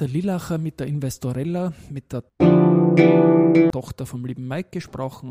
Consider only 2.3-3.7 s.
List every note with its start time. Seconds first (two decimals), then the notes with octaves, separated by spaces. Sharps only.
2.40 D3 E3 F3 G3 B3 D4
2.97 E3 G3 B3 D4
3.55 E3